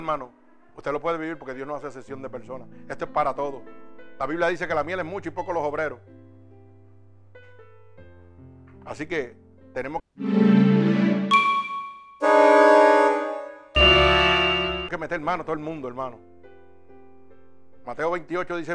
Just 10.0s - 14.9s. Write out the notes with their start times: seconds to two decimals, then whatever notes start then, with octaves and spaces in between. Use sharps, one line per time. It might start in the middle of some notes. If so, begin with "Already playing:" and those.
10.15 C#3 G3 A3 C4 A4
10.65 G3 A3 C#4 D4 E4
11.31 C#6 D7
12.22 D4 D#4 G#4 B4 C#5
13.76 C#2 F3 E4 F#4 D5 F7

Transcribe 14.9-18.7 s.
que meter mano todo el mundo, hermano. Mateo 28 dice